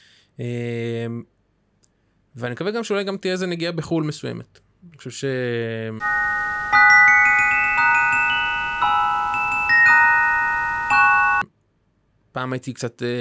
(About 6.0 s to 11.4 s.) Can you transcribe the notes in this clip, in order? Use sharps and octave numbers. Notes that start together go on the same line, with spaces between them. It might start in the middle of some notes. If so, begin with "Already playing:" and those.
Already playing: G#5 D#6 F#6 A#6
G#5 D#6 F#6 B6
B6
C#7
D#7
D#7
E7
E7
A#5 D#6 F#6 E7
D#7
E7
F#7
G#5 B5 E6
E7
E7
A#6
A#5 D#6 F#6 D#7
G#5 C#6 F#6 E7